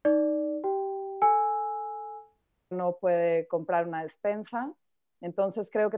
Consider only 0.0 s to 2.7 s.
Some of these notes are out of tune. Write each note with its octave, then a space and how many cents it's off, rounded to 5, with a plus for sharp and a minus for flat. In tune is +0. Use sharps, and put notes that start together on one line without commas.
D#4 +0 D5 +0
G4 -15 G5 +0
A4 +0 G#5 +0 E6 +0